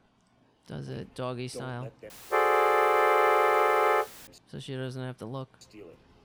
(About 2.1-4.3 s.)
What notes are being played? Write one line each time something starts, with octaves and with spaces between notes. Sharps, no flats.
F#4 G#4 A4 C5 D5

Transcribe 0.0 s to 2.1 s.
does it doggy style